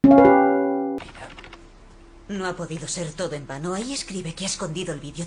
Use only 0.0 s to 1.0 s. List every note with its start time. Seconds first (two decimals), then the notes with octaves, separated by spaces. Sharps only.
0.04 C#4
0.11 F5
0.18 B4
0.25 G4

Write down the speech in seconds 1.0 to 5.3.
vida. No ha podido ser todo en vano. Ahí escribe que ha escondido el vídeo.